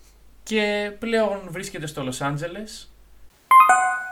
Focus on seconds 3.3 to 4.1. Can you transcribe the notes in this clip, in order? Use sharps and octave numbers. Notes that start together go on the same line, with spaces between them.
C6
D#6
F#5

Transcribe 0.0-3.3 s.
και πλέον βρίσκεται στο Los Angeles.